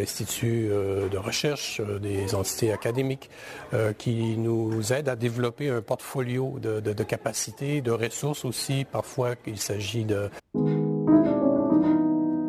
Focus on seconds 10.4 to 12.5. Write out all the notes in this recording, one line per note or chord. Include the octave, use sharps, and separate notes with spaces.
D#3 G#3 B3
D#4
B2 G#3 C4 E4
D4
C#4
D4
E3 G3 B3 D#4
D#4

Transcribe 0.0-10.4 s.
instituts de recherche, des entités académiques, qui nous aident à développer un portfolio de, capacités, de ressources aussi. Parfois, il s'agit